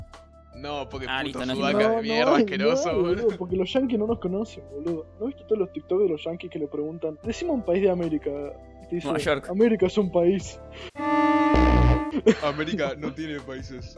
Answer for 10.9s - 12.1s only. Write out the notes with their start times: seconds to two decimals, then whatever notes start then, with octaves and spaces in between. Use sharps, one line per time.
11.00 D4 D#4
11.54 B1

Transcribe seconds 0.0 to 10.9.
No, porque Ah, puto listo, no sudaca de mierda, hay, asqueroso, boludo. Porque los yankees no nos conocen, boludo. ¿No viste todos los TikTok de los yankees que le preguntan? Decime un país de América. Te dice, Nueva York. América es un país.